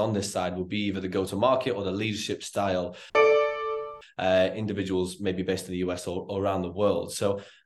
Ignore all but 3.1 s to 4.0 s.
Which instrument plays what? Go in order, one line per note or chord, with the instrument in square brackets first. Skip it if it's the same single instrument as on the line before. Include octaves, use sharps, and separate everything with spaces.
[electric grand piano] A4 D5 C#7 D7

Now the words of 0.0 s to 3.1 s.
on this side will be either the go-to-market or the leadership style